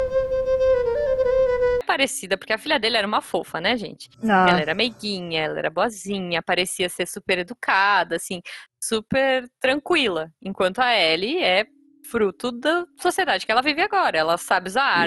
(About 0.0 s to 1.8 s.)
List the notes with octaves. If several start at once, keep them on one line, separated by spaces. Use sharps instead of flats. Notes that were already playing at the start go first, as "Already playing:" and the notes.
Already playing: C5
C5
C5
C5
B4
A#4
D5
C5
C5
B4
C5
B4
B4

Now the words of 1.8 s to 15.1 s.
parecida, porque a filha dele era uma fofa, né, gente? Não. Ela era meiguinha, ela era boazinha, parecia ser super educada, assim, super tranquila. Enquanto a Ellie é fruto da sociedade que ela vive agora. Ela sabe usar arma,